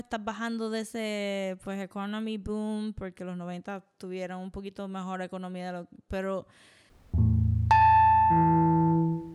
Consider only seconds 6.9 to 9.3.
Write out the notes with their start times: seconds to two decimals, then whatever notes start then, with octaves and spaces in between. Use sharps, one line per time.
7.14 E2 A2
7.71 A5
8.30 E3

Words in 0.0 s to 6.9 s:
estás bajando de ese pues economy boom porque los 90 tuvieron un poquito mejor economía de lo pero